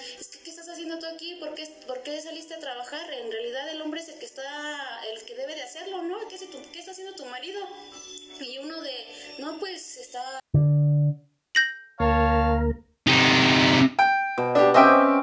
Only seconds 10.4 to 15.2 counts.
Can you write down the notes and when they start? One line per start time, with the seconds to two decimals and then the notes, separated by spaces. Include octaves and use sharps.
10.54 D3
11.55 G6 A#6 F#7
12.00 D2 A#3 A#4 C#5 F5 A5
13.07 C3 D#4
13.99 G5
14.38 B2
14.55 D4 G4
14.74 C4 C#4 G4 D#5 E5 G5